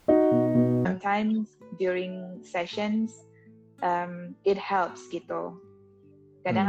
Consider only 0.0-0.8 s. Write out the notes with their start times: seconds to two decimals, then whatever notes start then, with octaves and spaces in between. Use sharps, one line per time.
0.08 D#4 F#4
0.31 B2
0.55 B2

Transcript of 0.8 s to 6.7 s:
sometimes during sessions um, it helps gitu Kadang